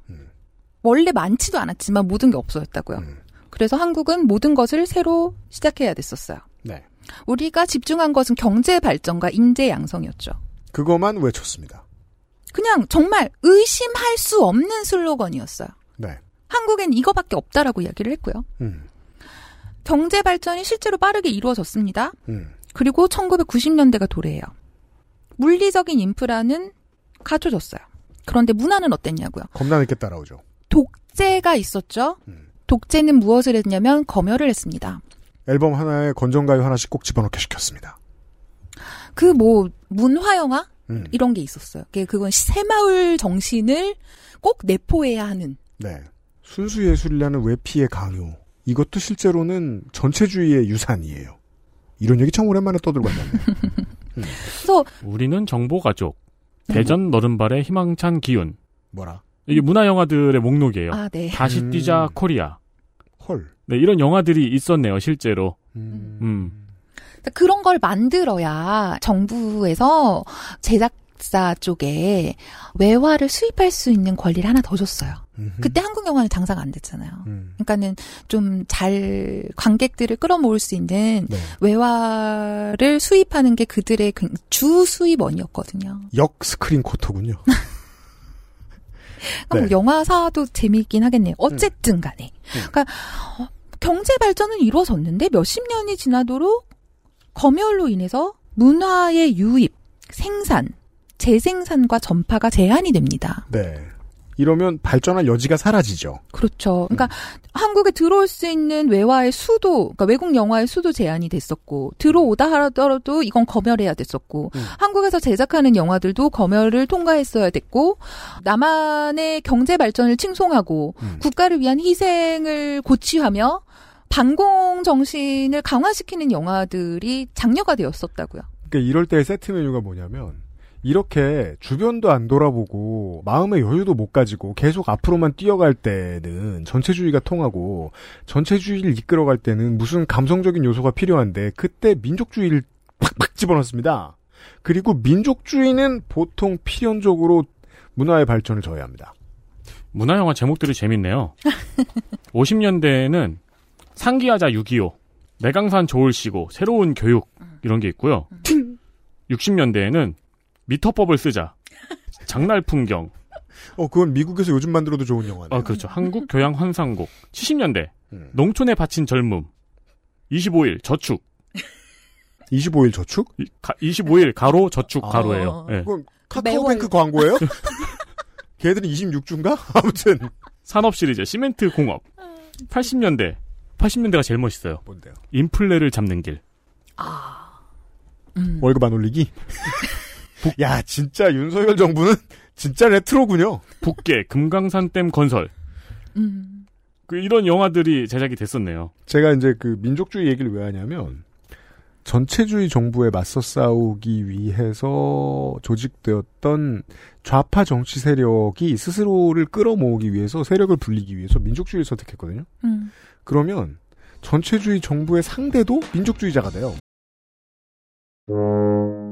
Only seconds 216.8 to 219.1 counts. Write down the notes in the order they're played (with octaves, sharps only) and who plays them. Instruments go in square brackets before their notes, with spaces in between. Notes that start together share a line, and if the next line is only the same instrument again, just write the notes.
[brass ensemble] G#2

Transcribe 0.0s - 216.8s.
음. 원래 많지도 않았지만 모든 게 없어졌다고요. 음. 그래서 한국은 모든 것을 새로 시작해야 됐었어요. 네. 우리가 집중한 것은 경제 발전과 인재 양성이었죠. 그거만 외쳤습니다. 그냥 정말 의심할 수 없는 슬로건이었어요. 네. 한국엔 이거밖에 없다라고 이야기를 했고요. 음. 경제 발전이 실제로 빠르게 이루어졌습니다. 음. 그리고 1990년대가 도래해요. 물리적인 인프라는 갖춰졌어요. 그런데 문화는 어땠냐고요? 겁나 늦게 따라오죠. 독재가 있었죠. 음. 독재는 무엇을 했냐면 검열을 했습니다. 앨범 하나에 건전가요 하나씩 꼭 집어넣게 시켰습니다. 그 뭐 문화 영화 음. 이런 게 있었어요. 그건 새마을 정신을 꼭 내포해야 하는. 네. 순수 예술이라는 외피의 강요. 이것도 실제로는 전체주의의 유산이에요. 이런 얘기 참 오랜만에 떠들고 왔네요. 그래서 우리는 정보 가족. 네. 대전 너른발의 희망찬 기운. 뭐라? 이게 문화 영화들의 목록이에요. 아 네. 다시 음. 뛰자 코리아. 헐. 네, 이런 영화들이 있었네요, 실제로. 음. 음. 그런 걸 만들어야 정부에서 제작사 쪽에 외화를 수입할 수 있는 권리를 하나 더 줬어요. 음흠. 그때 한국 영화는 장사가 안 됐잖아요. 음. 그러니까는 좀 잘 관객들을 끌어모을 수 있는 네. 외화를 수입하는 게 그들의 그주 수입원이었거든요. 역 스크린 코터군요. 뭐 네. 영화사도 재미있긴 하겠네요. 어쨌든 간에. 그러니까 어, 경제 발전은 이루어졌는데 몇십 년이 지나도록 검열로 인해서 문화의 유입, 생산, 재생산과 전파가 제한이 됩니다. 네. 이러면 발전할 여지가 사라지죠. 그렇죠. 그러니까 한국에 들어올 수 있는 외화의 수도, 그러니까 외국 영화의 수도 제한이 됐었고 들어오다 하더라도 이건 검열해야 됐었고 음. 한국에서 제작하는 영화들도 검열을 통과했어야 됐고 남한의 경제 발전을 칭송하고 음. 국가를 위한 희생을 고취하며 반공 정신을 강화시키는 영화들이 장려가 되었었다고요. 그러니까 이럴 때 세트 메뉴가 뭐냐면 이렇게 주변도 안 돌아보고 마음의 여유도 못 가지고 계속 앞으로만 뛰어갈 때는 전체주의가 통하고 전체주의를 이끌어갈 때는 무슨 감성적인 요소가 필요한데 그때 민족주의를 팍팍 집어넣습니다. 그리고 민족주의는 보통 필연적으로 문화의 발전을 저해합니다. 문화 영화 제목들이 재밌네요. 50년대에는 상기하자 6.25, 내강산 좋을시고, 새로운 교육, 이런 게 있고요. 60년대에는 미터법을 쓰자, 장날 풍경, 어 그건 미국에서 요즘 만들어도 좋은 영화네. 아, 그렇죠. 한국 교양 환상곡. 70년대, 음. 농촌에 바친 젊음. 25일, 저축. 25일 저축? 이- 가- 25일, 가로, 저축, 어. 가로예요. 예. 그건 매월. 카카오뱅크 광고예요? 걔들은 26주인가? 아무튼 산업 시리즈, 시멘트 공업. 80년대. 80년대가 제일 멋있어요. 뭔데요? 인플레를 잡는 길. 음. 월급 안 올리기? 야 진짜 윤석열 정부는 진짜 레트로군요. 북계, 금강산 댐 건설. 음. 그 이런 영화들이 제작이 됐었네요. 제가 이제 그 민족주의 얘기를 왜 하냐면 전체주의 정부에 맞서 싸우기 위해서 조직되었던 좌파 정치 세력이 스스로를 끌어모으기 위해서 세력을 불리기 위해서 민족주의를 선택했거든요. 음, 그러면 전체주의 정부의 상대도 민족주의자가 돼요.